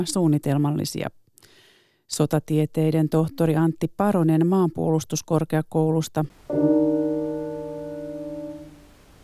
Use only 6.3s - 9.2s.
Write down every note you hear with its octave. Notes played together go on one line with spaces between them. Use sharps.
D#3 D4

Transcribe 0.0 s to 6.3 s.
suunnitelmallisia. Sotatieteiden tohtori Antti Paronen maanpuolustuskorkeakoulusta